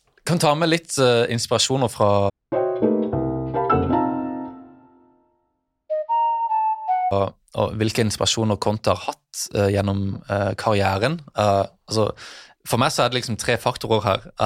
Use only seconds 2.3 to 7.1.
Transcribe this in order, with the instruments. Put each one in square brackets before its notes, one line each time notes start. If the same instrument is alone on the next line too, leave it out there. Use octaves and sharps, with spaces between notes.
[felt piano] F#4 C5 C#5 D#5 E5 G5
A3 A#3 D#4 G4 A4 B4
C2
G4 A#4 F5 A5 B5
F1 A#3 C#4 A4 F#5 E6
C4 D#4 F4 F5 A5 A#5
[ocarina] D#5
A#5
A5
F#5